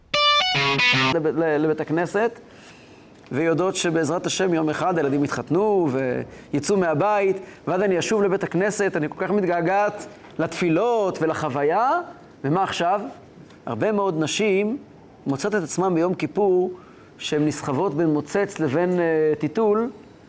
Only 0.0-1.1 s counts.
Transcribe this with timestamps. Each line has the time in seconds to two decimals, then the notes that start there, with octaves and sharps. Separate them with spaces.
0.14 D5
0.41 F#5
0.56 C#3
0.80 B3
0.94 C3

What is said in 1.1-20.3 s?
לב, לבית הכנסת, ויודעות שבעזרת השם יום אחד הילדים יתחתנו ויצאו מהבית, ואז אני אשוב לבית הכנסת, אני כל כך מתגעגעת לתפילות ולחוויה, ומה עכשיו? הרבה מאוד נשים מוצאות את עצמן ביום כיפור שהן נסחבות בין מוצץ לבין uh, טיטול,